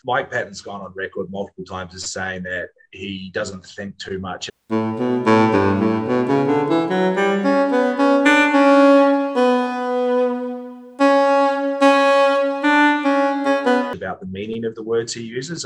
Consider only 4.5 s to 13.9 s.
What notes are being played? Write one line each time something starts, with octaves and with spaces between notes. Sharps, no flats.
A2
B2
A2
G2
A2
B2
C#3
D3
E3
F#3
G3
C#4
B3
C#4
D4
C#4
B3
C#4
C#4
D4
C#4
C#4
B3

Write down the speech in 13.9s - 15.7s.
about the meaning of the words he uses.